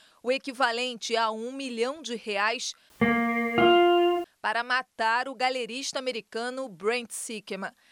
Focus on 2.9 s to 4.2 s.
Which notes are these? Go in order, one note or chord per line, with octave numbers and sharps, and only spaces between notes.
A#3
F4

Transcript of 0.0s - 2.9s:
o equivalente a um milhão de reais,